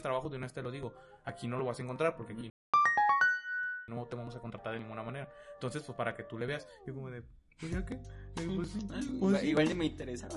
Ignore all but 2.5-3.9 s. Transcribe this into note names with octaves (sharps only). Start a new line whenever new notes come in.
D6
A#6
G#5
C#6
F#6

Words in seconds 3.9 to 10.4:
no te vamos a contratar de ninguna manera. Entonces, pues para que tú le veas, yo como de, pues ya qué, pues sí, pues Igual, sí. igual ni me interesaba.